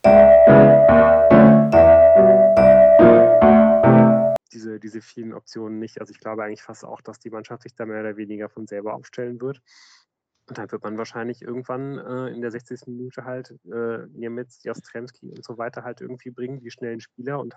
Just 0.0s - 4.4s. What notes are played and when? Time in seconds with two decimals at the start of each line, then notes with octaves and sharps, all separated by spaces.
0.04 C#2 D5 E5
0.47 C#3 E3 G#3 B3
0.88 D#2
1.30 D3 F3 A3 C#4
1.72 E2 D5 E5
2.15 B2 G3
2.57 C2 D5 E5
2.99 A#2 F3 A#3 D#4
3.41 D2
3.83 C3 E3 A3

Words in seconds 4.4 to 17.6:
diese, diese vielen Optionen nicht. Also ich glaube eigentlich fast auch, dass die Mannschaft sich da mehr oder weniger von selber aufstellen wird. Und dann wird man wahrscheinlich irgendwann äh, in der 60. Minute halt äh, Niemitz, Jastremski und so weiter halt irgendwie bringen, die schnellen Spieler und